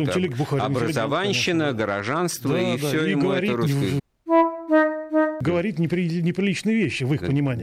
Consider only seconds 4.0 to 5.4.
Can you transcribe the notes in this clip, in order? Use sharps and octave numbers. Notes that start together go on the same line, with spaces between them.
E4
D#4
D#4